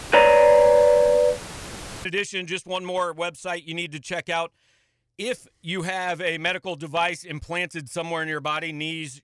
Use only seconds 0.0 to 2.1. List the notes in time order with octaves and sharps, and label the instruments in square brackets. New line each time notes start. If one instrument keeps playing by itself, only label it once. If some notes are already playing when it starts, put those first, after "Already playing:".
[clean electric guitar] B4 C#5 D5 G#5 A#5